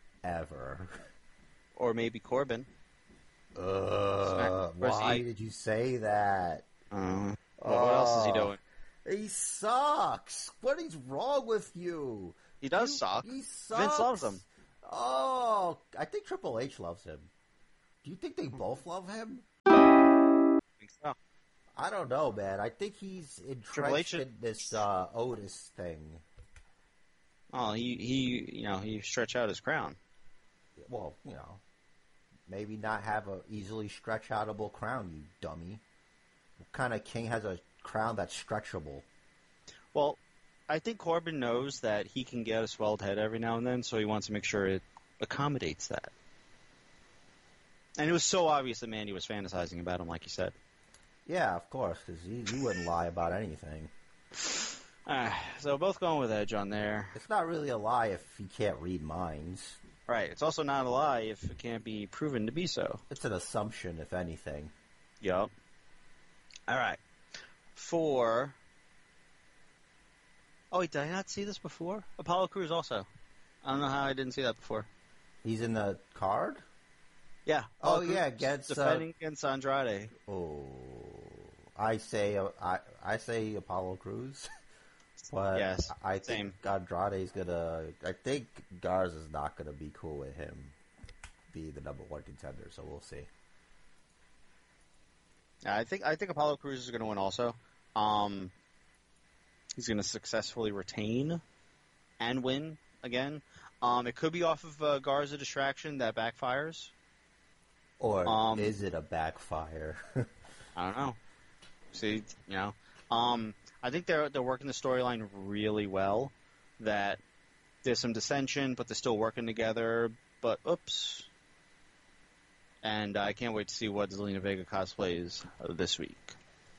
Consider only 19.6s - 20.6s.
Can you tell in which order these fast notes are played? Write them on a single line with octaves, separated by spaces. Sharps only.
G4 E4 D#5 C#4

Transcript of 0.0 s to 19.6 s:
ever. or maybe Corbin. Uh, why he? did you say that? Uh, what, what else is he doing? He sucks. What is wrong with you? He does You- suck. He sucks. Vince loves him. Oh, I think Triple H loves him. Do you think they both love him?